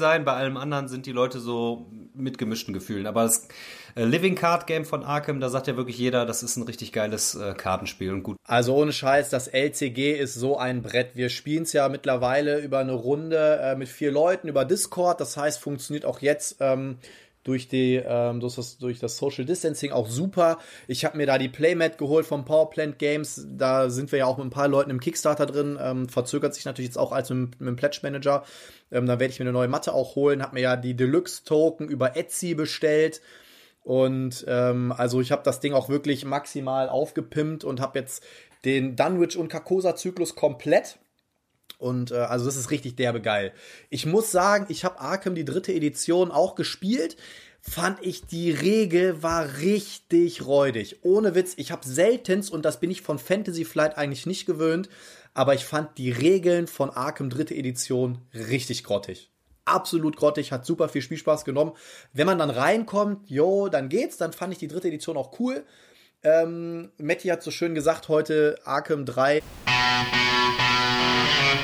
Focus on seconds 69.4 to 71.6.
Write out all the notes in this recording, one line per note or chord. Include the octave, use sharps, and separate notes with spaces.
B2
B2
B2
E3
D#3
D3
C#3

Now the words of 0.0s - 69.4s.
sein. Bei allem anderen sind die Leute so mit gemischten Gefühlen. Aber das äh, Living Card Game von Arkham, da sagt ja wirklich jeder, das ist ein richtig geiles äh, Kartenspiel und gut. Also ohne Scheiß, das LCG ist so ein Brett. Wir spielen es ja mittlerweile über eine Runde äh, mit vier Leuten über Discord. Das heißt, funktioniert auch jetzt ähm, durch die ähm, durch, das, durch das Social Distancing auch super. Ich habe mir da die Playmat geholt vom Powerplant Games. Da sind wir ja auch mit ein paar Leuten im Kickstarter drin. Ähm, verzögert sich natürlich jetzt auch als mit, mit dem Pledge Manager. Ähm, da werde ich mir eine neue Matte auch holen. Habe mir ja die Deluxe Token über Etsy bestellt. Und ähm, also ich habe das Ding auch wirklich maximal aufgepimpt und habe jetzt den Dunwich und Carcosa Zyklus komplett. Und äh, also das ist richtig derbe geil. Ich muss sagen, ich habe Arkham die dritte Edition auch gespielt. Fand ich die Regel war richtig räudig. Ohne Witz, ich habe seltenst und das bin ich von Fantasy Flight eigentlich nicht gewöhnt, aber ich fand die Regeln von Arkham dritte Edition richtig grottig absolut grottig, hat super viel Spielspaß genommen. Wenn man dann reinkommt, jo, dann geht's, dann fand ich die dritte Edition auch cool. Ähm, Matti hat so schön gesagt heute, Arkham 3